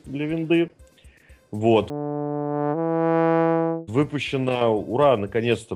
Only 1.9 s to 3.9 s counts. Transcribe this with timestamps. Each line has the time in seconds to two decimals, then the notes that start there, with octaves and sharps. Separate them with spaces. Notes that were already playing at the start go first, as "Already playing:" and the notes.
Already playing: D3
2.75 E3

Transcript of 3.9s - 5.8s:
выпущена, ура, наконец-то,